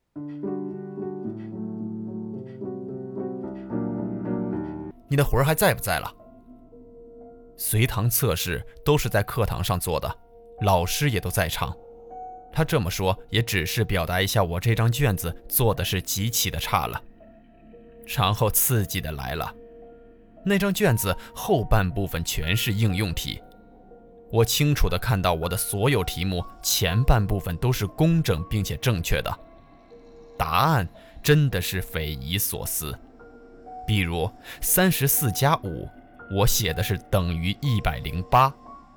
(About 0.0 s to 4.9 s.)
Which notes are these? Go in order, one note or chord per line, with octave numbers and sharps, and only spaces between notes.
D3
G3 D4 F#4
D3
G3 D4 F#4
A2
F#3 A3
A2
F#3 A3
C3
G3 C4 F#4
C3
G3 C4 F#4
C2
A#2 F#3 A#3 D4
C2
A#2 F#3 A#3 D4
D#2